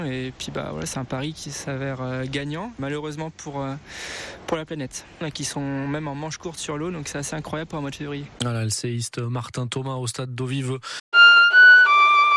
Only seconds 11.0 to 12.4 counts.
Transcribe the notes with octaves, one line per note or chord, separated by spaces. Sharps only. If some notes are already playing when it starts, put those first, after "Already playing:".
F6
F#6
D6